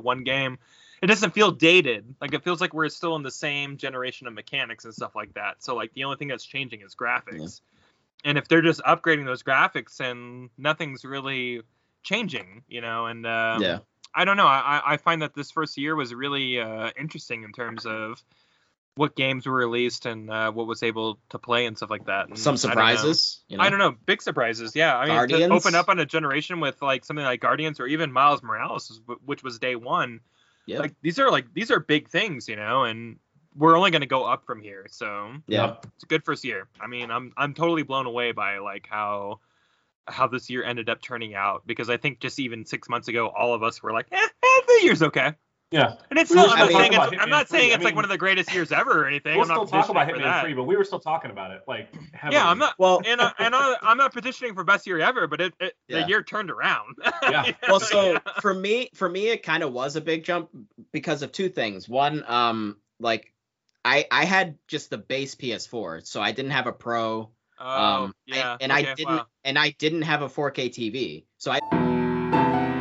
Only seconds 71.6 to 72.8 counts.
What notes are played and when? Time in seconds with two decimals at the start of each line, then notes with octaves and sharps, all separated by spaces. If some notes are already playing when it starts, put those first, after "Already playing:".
Already playing: A5
71.72 E2 B2 F#3
72.32 E2 C3 E3 A5
72.53 F#5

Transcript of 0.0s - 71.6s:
One game, it doesn't feel dated. Like it feels like we're still in the same generation of mechanics and stuff like that. So like the only thing that's changing is graphics. And if they're just upgrading those graphics and nothing's really changing, you know, and um, yeah. I don't know. I, I find that this first year was really uh, interesting in terms of what games were released and uh, what was able to play and stuff like that. And Some Mm, I don't surprises. You know? I don't know, big surprises. Yeah, I mean, to Guardians? open up on a generation with like something like Guardians or even Miles Morales, which was day one. Yeah. Like these are like these are big things, you know, and we're only going to go up from here. So yeah. it's a good first year. I mean, I'm I'm totally blown away by like how how this year ended up turning out because I think just even six months ago, all of us were like, eh, eh the year's okay. Yeah. And it's We were still, I'm not saying it's, I'm not saying 3. I it's like mean- one of the greatest years ever or anything. We'll I'm not still talk about petitioning for Hitman that. 3, but we were still talking about it. Like, heavily. Yeah, I'm not. Well, and I, and I, I'm not petitioning for best year ever, but it, it Yeah. the year turned around. Yeah. well so for me for me it kind of was a big jump because of two things one um like i i had just the base ps4 so i didn't have a pro Oh, um I- yeah. and okay, i didn't wow. and i didn't have a 4k tv so i